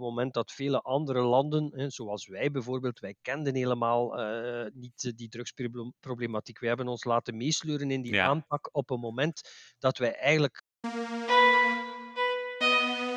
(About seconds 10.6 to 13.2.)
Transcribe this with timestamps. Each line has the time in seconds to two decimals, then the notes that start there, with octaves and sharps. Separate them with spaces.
10.84 A#3
11.28 B4
12.16 B4
12.60 B3 D#5